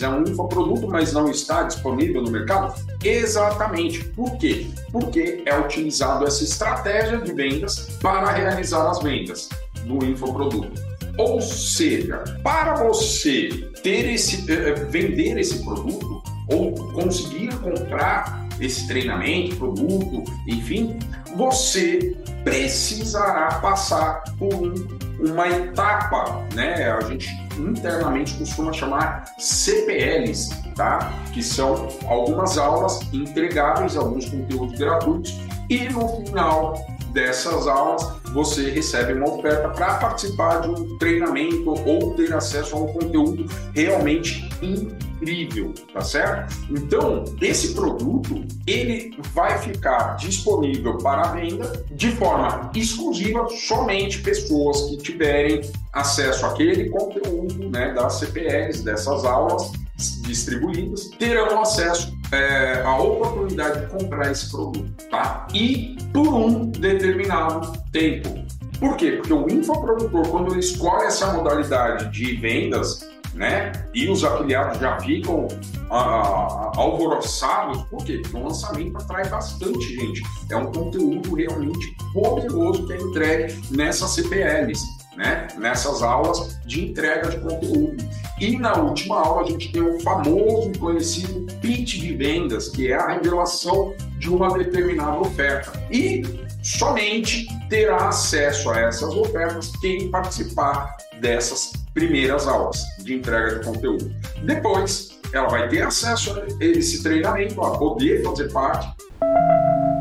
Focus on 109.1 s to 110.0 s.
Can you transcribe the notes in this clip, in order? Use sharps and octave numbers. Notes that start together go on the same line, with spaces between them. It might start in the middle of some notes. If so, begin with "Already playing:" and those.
C#4 E5
E3 F5
E5
C#3
C#4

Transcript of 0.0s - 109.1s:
É um infoproduto, mas não está disponível no mercado? Exatamente. Por quê? Porque é utilizado essa estratégia de vendas para realizar as vendas do infoproduto. Ou seja, para você ter esse, uh, vender esse produto ou conseguir comprar esse treinamento, produto, enfim, você precisará passar por um, uma etapa, né? A gente internamente costuma chamar CPLs, tá? Que são algumas aulas entregáveis, alguns conteúdos gratuitos, e no final dessas aulas você recebe uma oferta para participar de um treinamento ou ter acesso a um conteúdo realmente incrível, tá certo? Então, esse produto, ele vai ficar disponível para venda de forma exclusiva somente pessoas que tiverem acesso àquele conteúdo, né, das CPLs, dessas aulas distribuídas, terão acesso é, a oportunidade de comprar esse produto, tá? E por um determinado tempo. Por quê? Porque o infoprodutor, quando ele escolhe essa modalidade de vendas, né? E os afiliados já ficam ah, alvoroçados, por quê? Porque o lançamento atrai bastante gente. É um conteúdo realmente poderoso que é entregue nessas CPLs, né? Nessas aulas de entrega de conteúdo. E na última aula a gente tem o famoso e conhecido pitch de vendas, que é a revelação de uma determinada oferta. E somente terá acesso a essas ofertas quem participar dessas primeiras aulas de entrega de conteúdo. Depois, ela vai ter acesso a esse treinamento, a poder fazer parte